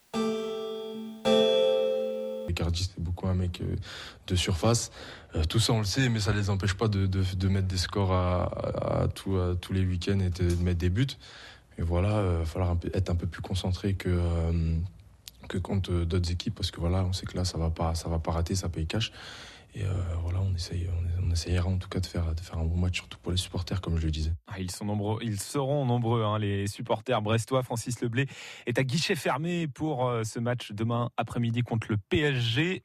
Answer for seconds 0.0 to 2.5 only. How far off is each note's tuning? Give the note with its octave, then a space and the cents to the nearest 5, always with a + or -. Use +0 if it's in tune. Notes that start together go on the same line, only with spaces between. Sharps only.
A3 +0 G4 +0
A3 +0 C4 +0 G4 +0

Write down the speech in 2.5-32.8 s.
Icardi c'est beaucoup un mec de surface. tout ça on le sait, mais ça les empêche pas de, mettre des scores à, tous les week-ends et de, mettre des buts. Et voilà, il va falloir être un peu plus concentré que que contre d'autres équipes parce que voilà, on sait que là ça va pas, ça va pas rater, ça paye cash. Et euh, voilà, on essaye, on, essayera en tout cas de faire, de faire un bon match, surtout pour les supporters, comme je le disais. Ah, ils sont nombreux, ils seront nombreux, hein, les supporters brestois. Francis Leblé est à guichet fermé pour euh, ce match demain après-midi contre le PSG.